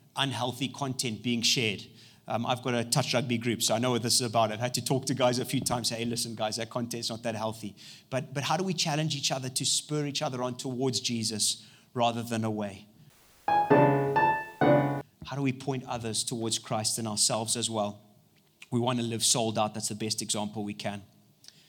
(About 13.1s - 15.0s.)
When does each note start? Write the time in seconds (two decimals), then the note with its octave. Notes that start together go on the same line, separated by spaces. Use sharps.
13.48 G#5
13.70 C#3 G#3 B3 D4 A5
14.16 A5
14.61 C#3 G#3 B3 D4 F#5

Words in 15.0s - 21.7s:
How do we point others towards Christ and ourselves as well? We want to live sold out. That's the best example we can.